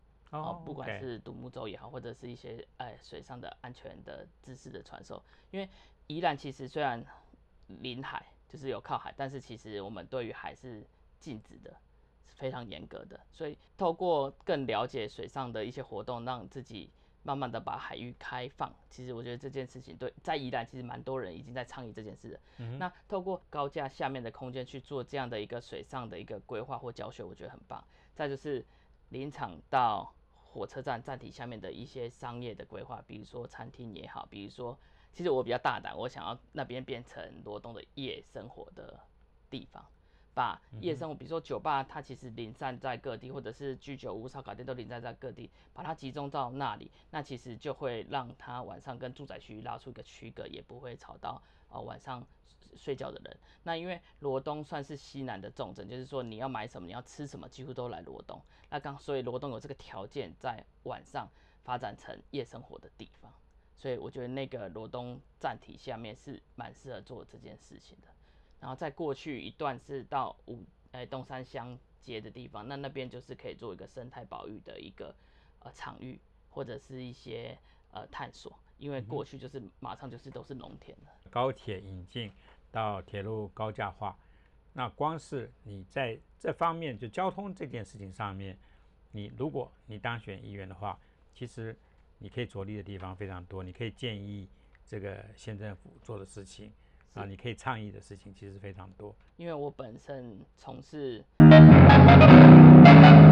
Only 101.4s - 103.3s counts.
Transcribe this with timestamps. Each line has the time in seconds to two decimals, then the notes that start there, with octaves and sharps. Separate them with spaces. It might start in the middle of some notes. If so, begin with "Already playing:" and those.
Already playing: D#3 A#3 D#4
101.51 D#5
101.71 F2 C#3
101.89 G#5
102.08 F5
102.21 D#5
102.28 D#3 F#3 B3 D#4 C#5
102.84 D#3 G#3 C#4 F5
103.03 F#5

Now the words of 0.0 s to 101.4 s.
哦，不管是独木舟也好，或者是一些哎水上的安全的知识的传授。因为宜兰其实虽然临海，就是有靠海，但是其实我们对于海是禁止的。是非常严格的，所以透过更了解水上的一些活动，让自己慢慢的把海域开放。其实我觉得这件事情对在宜兰其实蛮多人已经在倡议这件事的。那透过高架下面的空间去做这样的一个水上的一个规划或教学，我觉得很棒。再就是林场到火车站站体下面的一些商业的规划，比如说餐厅也好，比如说其实我比较大胆，我想要那边变成罗东的夜生活的地方。把夜生活，比如说酒吧，它其实零散在各地，或者是居酒屋、烧烤店都零散在各地，把它集中到那里，那其实就会让它晚上跟住宅区拉出一个区隔，也不会吵到啊晚上睡觉的人。那因为罗东算是西南的重镇，就是说你要买什么，你要吃什么，几乎都来罗东。那刚所以罗东有这个条件，在晚上发展成夜生活的地方，所以我觉得那个罗东站体下面是蛮适合做这件事情的。然后再过去一段是到五诶东山乡街的地方，那那边就是可以做一个生态保育的一个呃场域，或者是一些呃探索，因为过去就是马上就是都是农田了。高铁引进到铁路高架化，那光是你在这方面就交通这件事情上面，你如果你当选议员的话，其实你可以着力的地方非常多，你可以建议这个县政府做的事情。啊，你可以倡议的事情其实非常多。因为我本身从事